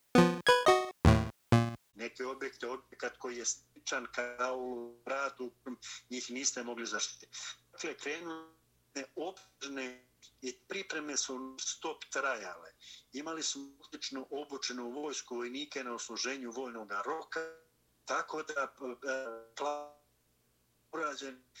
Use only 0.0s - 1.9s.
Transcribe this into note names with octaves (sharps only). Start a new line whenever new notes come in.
F3 B3
B4 G#6
F#4 D#5
D#2 A2
A#2